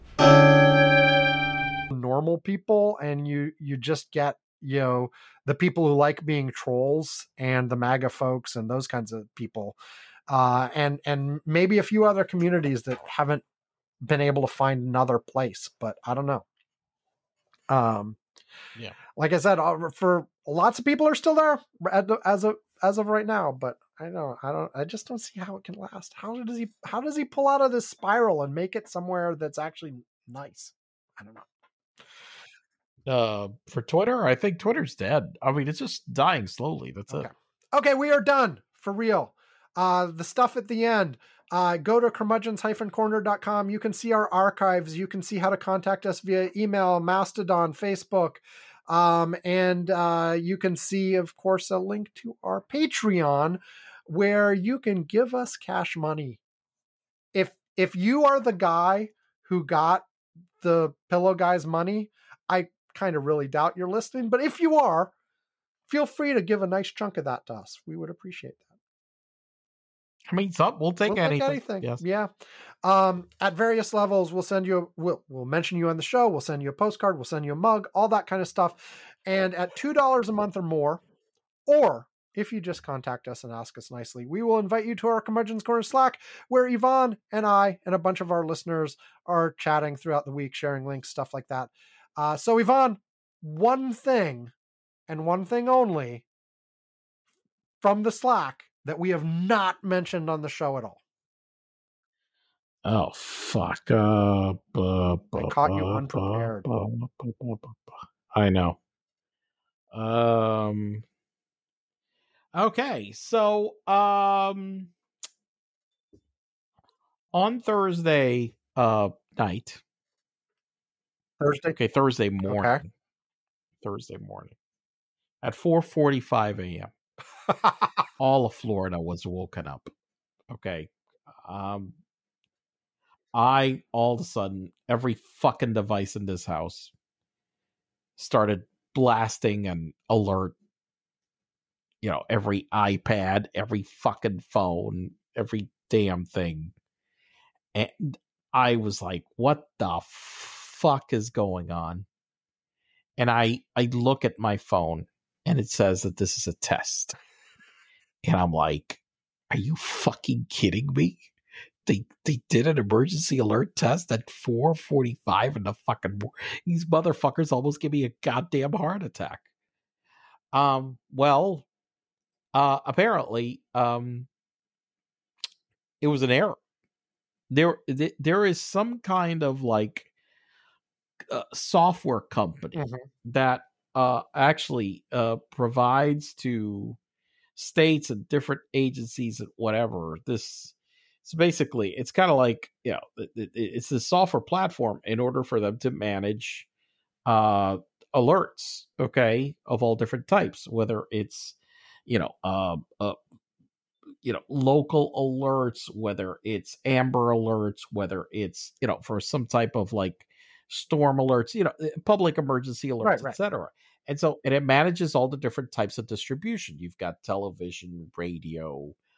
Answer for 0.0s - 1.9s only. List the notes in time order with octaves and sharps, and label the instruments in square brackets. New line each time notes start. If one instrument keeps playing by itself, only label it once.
[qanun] D3 G#3 C#4 [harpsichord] D4 E4 [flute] C#5 [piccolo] G5